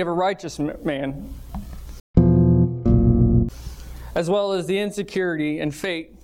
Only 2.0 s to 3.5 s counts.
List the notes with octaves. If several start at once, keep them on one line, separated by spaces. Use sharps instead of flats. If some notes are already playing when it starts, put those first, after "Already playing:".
E2 B2 F3
F1 B1 A#2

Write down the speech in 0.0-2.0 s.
of a righteous man,